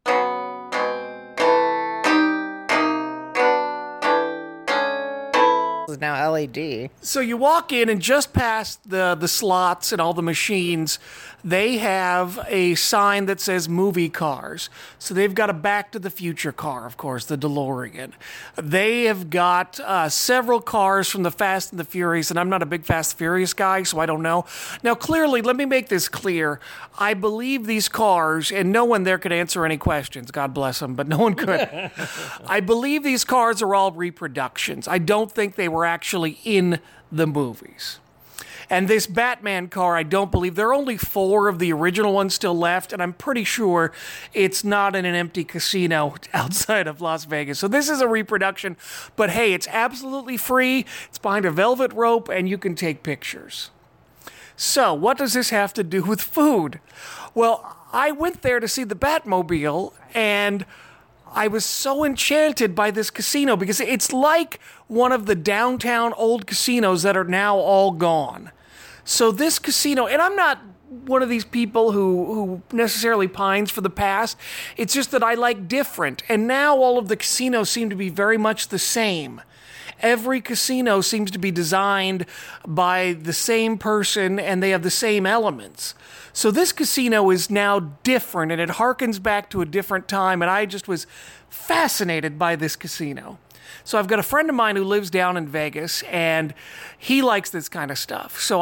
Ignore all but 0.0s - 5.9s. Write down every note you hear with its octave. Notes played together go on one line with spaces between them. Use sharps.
C#3 F#3 B3
B2 G#3 C4
C3 E3 A3
G3 C4 D#4 G4
C3 F3 A#3 D#4
F#3 B3 D4
E3 A3 D4 G4
D3 F3 G#3 C#4
E3 A3 C4 E4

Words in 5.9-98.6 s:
is now LED. So you walk in and just past the the slots and all the machines, they have a sign that says movie cars. So they've got a Back to the Future car, of course, the DeLorean. They have got uh, several cars from the Fast and the Furious, and I'm not a big Fast and Furious guy, so I don't know. Now, clearly, let me make this clear. I believe these cars, and no one there could answer any questions. God bless them, but no one could. I believe these cars are all reproductions. I don't think they were actually in the movies. And this Batman car, I don't believe there are only four of the original ones still left, and I'm pretty sure it's not in an empty casino outside of Las Vegas. So this is a reproduction, but hey, it's absolutely free. It's behind a velvet rope, and you can take pictures. So, what does this have to do with food? Well, I went there to see the Batmobile, and I was so enchanted by this casino because it's like one of the downtown old casinos that are now all gone. So this casino, and I'm not one of these people who who necessarily pines for the past. It's just that I like different. And now all of the casinos seem to be very much the same. Every casino seems to be designed by the same person and they have the same elements. So this casino is now different and it harkens back to a different time. And I just was fascinated by this casino. So I've got a friend of mine who lives down in Vegas and he likes this kind of stuff. So